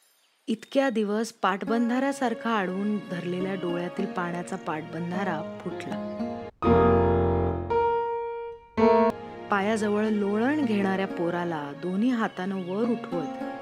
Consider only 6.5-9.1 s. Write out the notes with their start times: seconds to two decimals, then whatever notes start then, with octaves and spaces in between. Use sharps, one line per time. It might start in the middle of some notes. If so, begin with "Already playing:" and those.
6.62 F1 A#3 F4 D#6
7.70 A#4
8.77 A3 A#3 A#4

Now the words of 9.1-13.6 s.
पायाजवळ लोळण घेणाऱ्या पोराला दोन्ही हातानं वर उठवत